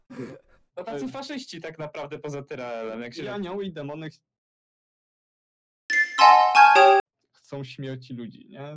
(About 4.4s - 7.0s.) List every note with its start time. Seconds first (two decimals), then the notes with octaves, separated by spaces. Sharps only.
5.90 A6 C7
6.18 D#5 F#5 G#5 A5 C6 E6
6.55 G#5 A5 C#6 F6 G6 G#6
6.75 G4 C#5 G5 D#6 G#6 F7